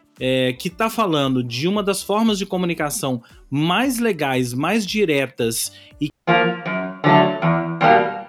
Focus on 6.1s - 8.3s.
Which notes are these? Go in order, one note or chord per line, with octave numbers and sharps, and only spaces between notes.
F3 A#3
F#2
D3 F#3 A3
E2
B2 G3 A#3